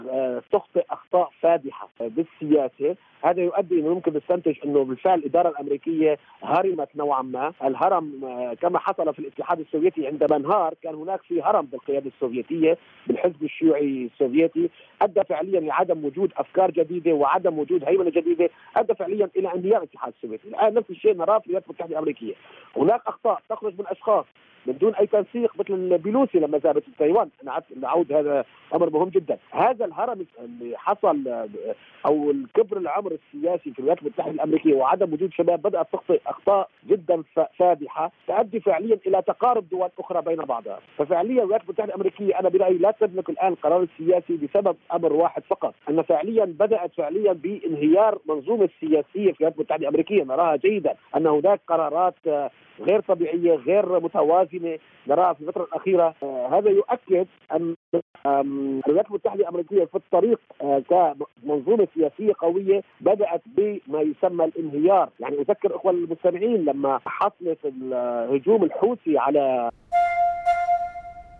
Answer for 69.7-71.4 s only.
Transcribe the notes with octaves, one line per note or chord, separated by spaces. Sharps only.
F5
F5